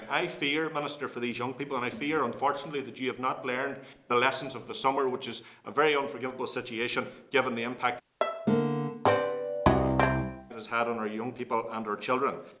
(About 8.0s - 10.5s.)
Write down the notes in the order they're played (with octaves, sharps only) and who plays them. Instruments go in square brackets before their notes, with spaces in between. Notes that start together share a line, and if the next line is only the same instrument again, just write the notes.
[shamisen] E5
[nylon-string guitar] D3 A#3
[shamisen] D3 G3 C4 [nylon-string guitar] B4 D5 F#5
[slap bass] C2 [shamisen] E4 F#4 D#5
[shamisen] C4 E4